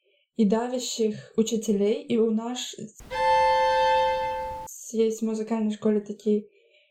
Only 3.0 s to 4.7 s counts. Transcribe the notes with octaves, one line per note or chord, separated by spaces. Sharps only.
C5 A5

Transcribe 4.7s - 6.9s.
есть в музыкальной школе такие.